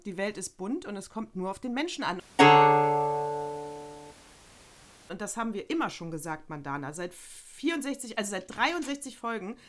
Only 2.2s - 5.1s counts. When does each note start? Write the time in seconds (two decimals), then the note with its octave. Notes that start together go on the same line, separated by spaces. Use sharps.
2.39 D3 G#4 A4 C#5 F#5 A#5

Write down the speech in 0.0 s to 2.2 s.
Die Welt ist bunt und es kommt nur auf den Menschen an.